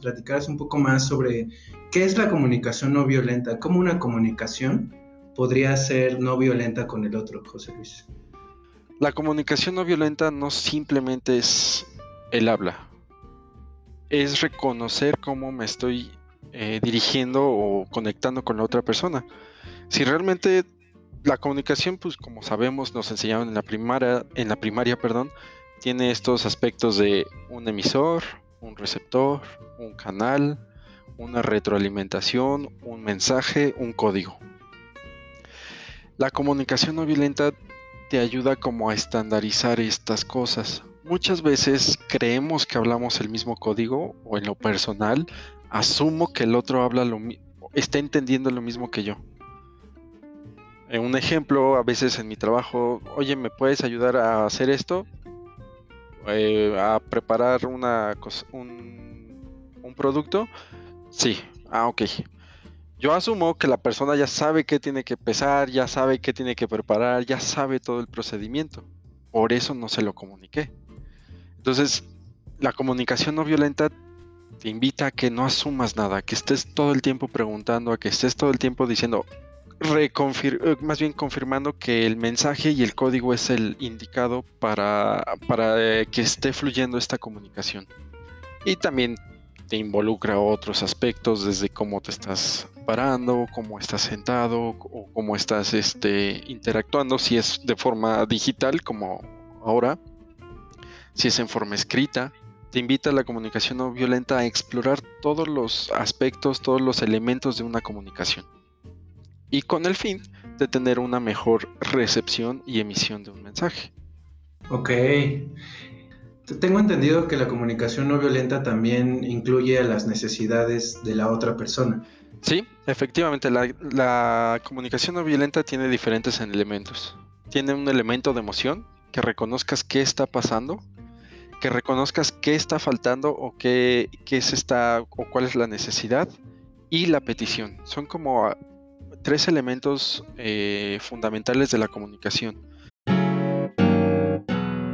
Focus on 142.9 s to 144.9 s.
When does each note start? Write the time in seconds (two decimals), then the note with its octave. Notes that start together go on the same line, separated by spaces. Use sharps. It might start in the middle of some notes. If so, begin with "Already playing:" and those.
143.07 C#3 F#3 A3 C#4 E4
143.78 G2 D#3 F#3 A#3 C#4
144.49 E2 B2 F#3 B3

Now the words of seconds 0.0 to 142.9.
platicaras un poco más sobre qué es la comunicación no violenta, cómo una comunicación podría ser no violenta con el otro, José Luis. La comunicación no violenta no simplemente es el habla, es reconocer cómo me estoy eh, dirigiendo o conectando con la otra persona. Si realmente la comunicación, pues como sabemos, nos enseñaron en la primaria, en la primaria, perdón, tiene estos aspectos de un emisor, un receptor, un canal, una retroalimentación, un mensaje, un código. La comunicación no violenta te ayuda como a estandarizar estas cosas. Muchas veces creemos que hablamos el mismo código o en lo personal asumo que el otro habla lo está entendiendo lo mismo que yo. En un ejemplo, a veces en mi trabajo, oye, ¿me puedes ayudar a hacer esto? Eh, a preparar una un, un producto. Sí, ah, ok. Yo asumo que la persona ya sabe qué tiene que pesar, ya sabe qué tiene que preparar, ya sabe todo el procedimiento. Por eso no se lo comuniqué. Entonces, la comunicación no violenta te invita a que no asumas nada, que estés todo el tiempo preguntando, a que estés todo el tiempo diciendo, eh, más bien confirmando que el mensaje y el código es el indicado para, para eh, que esté fluyendo esta comunicación. Y también te involucra otros aspectos, desde cómo te estás parando, cómo estás sentado o cómo estás este, interactuando, si es de forma digital como ahora, si es en forma escrita, te invita a la comunicación no violenta a explorar todos los aspectos, todos los elementos de una comunicación. Y con el fin de tener una mejor recepción y emisión de un mensaje. Ok. Tengo entendido que la comunicación no violenta también incluye a las necesidades de la otra persona. Sí, efectivamente, la, la comunicación no violenta tiene diferentes elementos. Tiene un elemento de emoción, que reconozcas qué está pasando, que reconozcas qué está faltando o qué, se está o cuál es la necesidad y la petición. Son como ah, tres elementos eh, fundamentales de la comunicación.